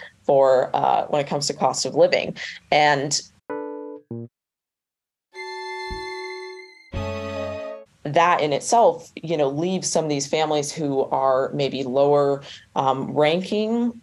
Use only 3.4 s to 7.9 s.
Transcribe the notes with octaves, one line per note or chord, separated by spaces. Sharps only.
D4 A4 B4
A#2
F#4 A5 C7
E4
F#2 G#3 A3 C#4 C#5 D#6
D#5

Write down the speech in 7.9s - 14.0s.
that in itself, you know, leaves some of these families who are maybe lower um, ranking.